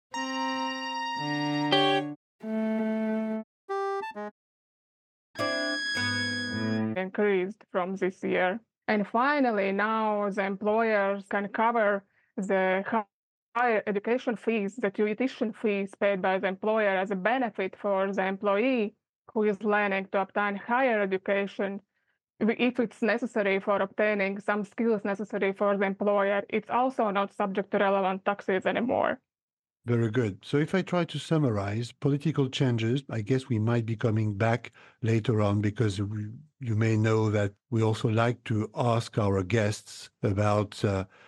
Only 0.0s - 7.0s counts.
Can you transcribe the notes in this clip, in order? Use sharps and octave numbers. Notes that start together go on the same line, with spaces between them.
C4 A#5
D3
G4 C#5
A3
G4
A5
G#3
C4 D4 E4 G#6
G#2 B3
A2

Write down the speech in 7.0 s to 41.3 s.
increased from this year. And finally, now the employers can cover the higher education fees, the tuition fees paid by the employer as a benefit for the employee who is planning to obtain higher education if it's necessary for obtaining some skills necessary for the employer, it's also not subject to relevant taxes anymore. Very good. So, if I try to summarize political changes, I guess we might be coming back later on because we, you may know that we also like to ask our guests about uh,